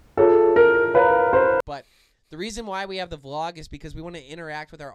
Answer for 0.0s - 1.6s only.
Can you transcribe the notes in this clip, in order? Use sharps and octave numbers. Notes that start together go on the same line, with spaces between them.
F4 G#4 A4 C#5 E5
A#4
B4 C#5 F5 A#5
C5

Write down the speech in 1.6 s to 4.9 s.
But the reason why we have the vlog is because we want to interact with our